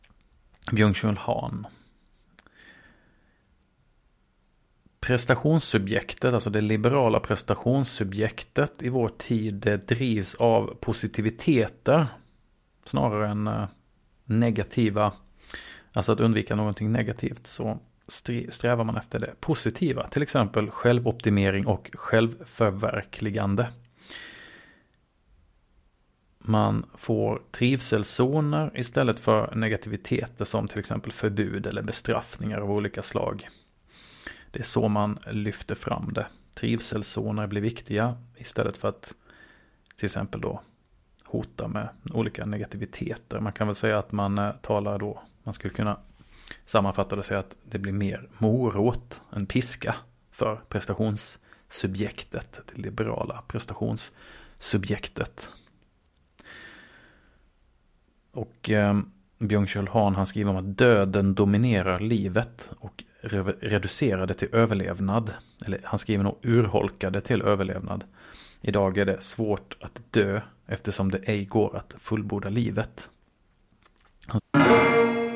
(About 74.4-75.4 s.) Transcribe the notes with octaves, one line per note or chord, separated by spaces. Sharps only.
C#3
F2
B2
A#3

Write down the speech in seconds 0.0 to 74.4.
Byung-Chul Han. Prestationssubjektet, alltså det liberala prestationssubjektet i vår tid, det drivs av positiviteter snarare än eh, negativa, alltså att undvika någonting negativt. Så strävar man efter det positiva, till exempel självoptimering och självförverkligande. Man får trivselzoner istället för negativiteter som till exempel förbud eller bestraffningar av olika slag. Det är så man lyfter fram det. Trivselzoner blir viktiga istället för att till exempel då hota med olika negativiteter. Man kan väl säga att man eh, talar då, man skulle kunna sammanfatta det och säga att det blir mer morot än piska för prestationssubjektet, det liberala prestationssubjektet. Och eh, Björn Kjellhan Han skriver om att döden dominerar livet och re reducerar det till överlevnad. Eller han skriver nog urholkar det till överlevnad. Idag är det svårt att dö eftersom det ej går att fullborda livet. Han